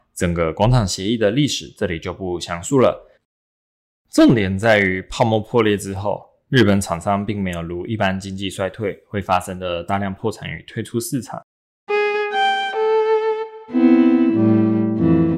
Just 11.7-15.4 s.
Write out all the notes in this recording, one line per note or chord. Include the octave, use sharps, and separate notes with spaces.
G#4
G5
A4
B3 C4 E4
A2 G3
F2 E3